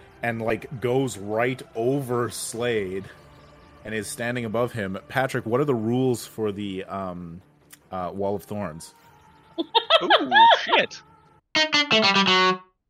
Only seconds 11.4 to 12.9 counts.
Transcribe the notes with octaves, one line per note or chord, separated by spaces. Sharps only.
D#4
D4
A3
G3
G3
F#3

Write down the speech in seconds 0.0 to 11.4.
and like goes right over Slade and is standing above him. Patrick, what are the rules for the um, uh, Wall of Thorns? Ooh, shit.